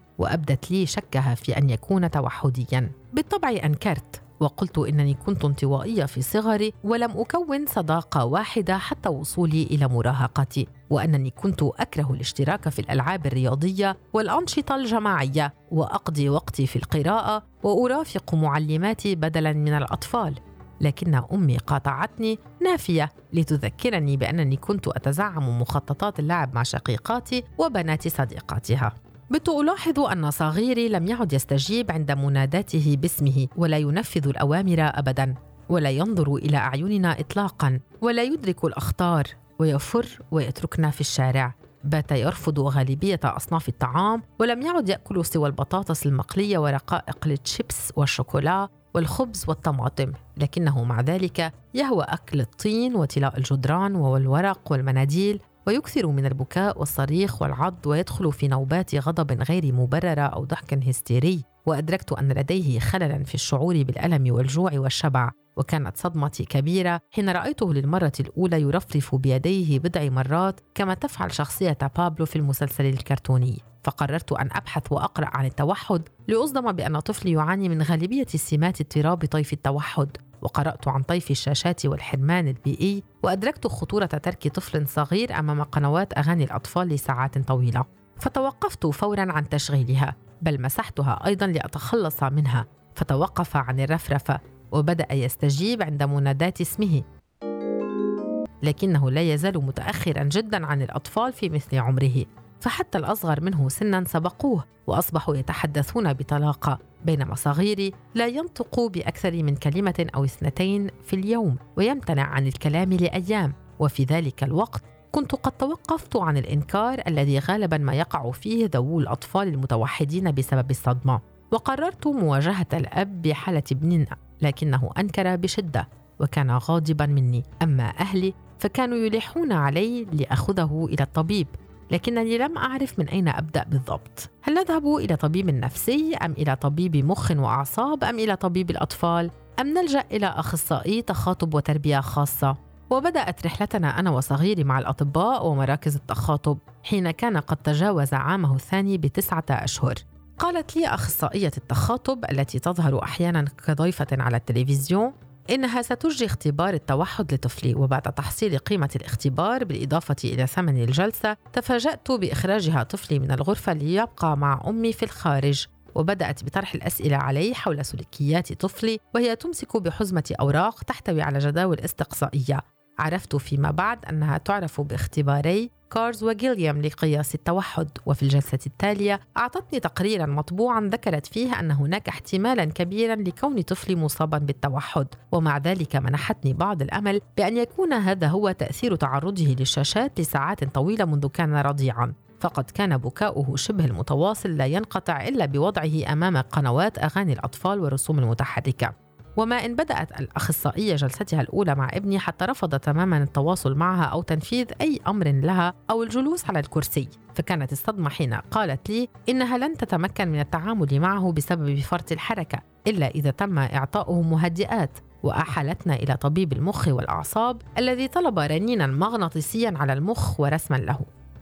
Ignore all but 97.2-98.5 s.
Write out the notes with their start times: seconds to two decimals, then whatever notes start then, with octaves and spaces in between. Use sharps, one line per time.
97.41 G#3 D4 F4 A#4 D5
97.61 G#4 C5
97.80 G#3 C4 F4 G#4
97.89 G4
97.99 G#4
98.18 A#3 D#4 C5 D#5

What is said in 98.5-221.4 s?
لكنه لا يزال متأخرا جدا عن الأطفال في مثل عمره. فحتى الأصغر منه سنا سبقوه وأصبحوا يتحدثون بطلاقة بينما صغيري لا ينطق بأكثر من كلمة أو اثنتين في اليوم ويمتنع عن الكلام لأيام. وفي ذلك الوقت كنت قد توقفت عن الإنكار الذي غالبا ما يقع فيه ذوو الأطفال المتوحدين بسبب الصدمة وقررت مواجهة الأب بحالة ابننا لكنه أنكر بشدة وكان غاضبا مني. أما أهلي فكانوا يلحون علي لأخذه إلى الطبيب لكنني لم أعرف من أين أبدأ بالضبط. هل نذهب إلى طبيب نفسي أم إلى طبيب مخ وأعصاب أم إلى طبيب الأطفال؟ أم نلجأ إلى أخصائي تخاطب وتربية خاصة؟ وبدأت رحلتنا أنا وصغيري مع الأطباء ومراكز التخاطب حين كان قد تجاوز عامه الثاني بتسعة أشهر. قالت لي أخصائية التخاطب التي تظهر أحيانا كضيفة على التلفزيون إنها ستجري اختبار التوحد لطفلي وبعد تحصيل قيمة الاختبار بالإضافة إلى ثمن الجلسة تفاجأت بإخراجها طفلي من الغرفة ليبقى مع أمي في الخارج. وبدأت بطرح الأسئلة عليه حول سلوكيات طفلي وهي تمسك بحزمة أوراق تحتوي على جداول استقصائية. عرفت فيما بعد أنها تعرف باختباري كارز وجيليام لقياس التوحد وفي الجلسة التالية أعطتني تقريرا مطبوعا ذكرت فيه أن هناك احتمالا كبيرا لكون طفلي مصابا بالتوحد ومع ذلك منحتني بعض الأمل بأن يكون هذا هو تأثير تعرضه للشاشات لساعات طويلة منذ كان رضيعا. فقد كان بكاؤه شبه المتواصل لا ينقطع إلا بوضعه أمام قنوات أغاني الأطفال والرسوم المتحركة. وما إن بدأت الأخصائية جلستها الأولى مع ابني حتى رفض تماما التواصل معها أو تنفيذ أي أمر لها أو الجلوس على الكرسي. فكانت الصدمة حين قالت لي إنها لن تتمكن من التعامل معه بسبب فرط الحركة إلا إذا تم إعطاؤه مهدئات. وأحالتنا إلى طبيب المخ والأعصاب الذي طلب رنينا مغناطيسيا على المخ ورسما له.